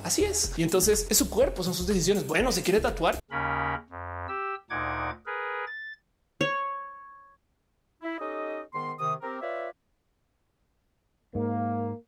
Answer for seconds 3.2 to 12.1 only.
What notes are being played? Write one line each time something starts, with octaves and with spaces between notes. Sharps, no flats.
D#2 C#3 C#4 A#4 B5
F2
G4 E6
D2 A#2 D#4 F#5 D6 G#6
G#4 A#4 B4
A6
C#5
E4
C#4 D#4 G4 A4 D#5
G#2 D#3 B3 C6
C3 D#3 D#6
C4 G4 A#4
F4 B4 C#5 D5 E5
G#2 A#3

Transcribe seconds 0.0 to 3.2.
Así es. Y entonces es su cuerpo, son sus decisiones. Bueno, se quiere tatuar.